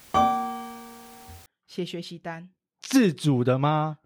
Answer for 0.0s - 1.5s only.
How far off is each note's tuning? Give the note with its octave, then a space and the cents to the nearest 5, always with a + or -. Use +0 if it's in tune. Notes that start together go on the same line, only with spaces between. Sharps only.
A#3 +0 G5 -45 D6 -15